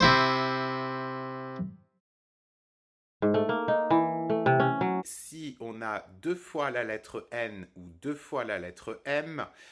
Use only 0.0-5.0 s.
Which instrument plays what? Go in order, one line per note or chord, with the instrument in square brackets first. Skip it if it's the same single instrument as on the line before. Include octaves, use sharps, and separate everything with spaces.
[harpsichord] C3 E4 C5
[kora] G#2
A3
A#3
D#4
E3
A3
C3
C#4
F#3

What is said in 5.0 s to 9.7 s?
Si on a deux fois la lettre N ou deux fois la lettre M,